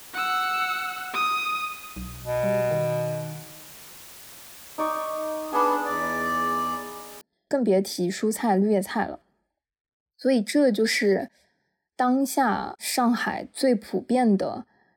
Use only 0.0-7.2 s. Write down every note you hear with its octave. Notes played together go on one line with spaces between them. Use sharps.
F#5 E6
D#6
B1
B2
G3
D#3
D#4 D5 C#6
B3 D4 G#4 B5
E2 D5